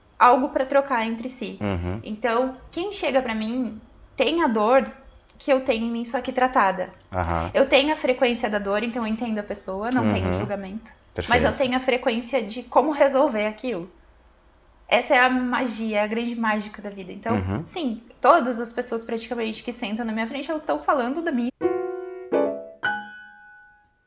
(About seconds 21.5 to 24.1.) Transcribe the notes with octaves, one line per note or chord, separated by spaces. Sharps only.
F4 F#4 B4
C#4 F4 G#4 A4 B4 D5
E5
G#5 F#6 G6